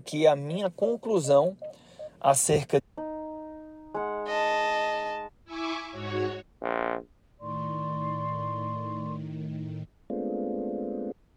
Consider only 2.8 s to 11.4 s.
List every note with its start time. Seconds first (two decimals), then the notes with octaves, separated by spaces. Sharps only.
2.97 D#4
3.94 G#3 F#5
4.28 D#5 A5
5.45 E4 E5 G#5 C#6 D6
5.92 G#2 F#4 C#5
6.61 A#1
7.39 A2 D#3 D5 C6 C#6
10.10 G#3 A3 B3 C4 D4 F4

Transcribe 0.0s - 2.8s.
que a minha conclusão acerca